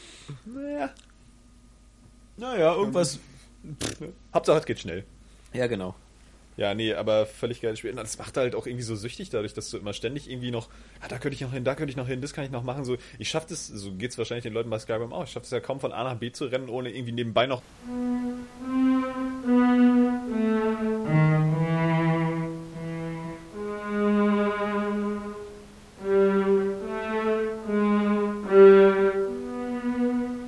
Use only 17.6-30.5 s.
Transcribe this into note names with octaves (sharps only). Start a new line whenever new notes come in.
B3
C4
B3
A3
D#3
E3
E3
G#3
G3
A3
G#3
G3
B3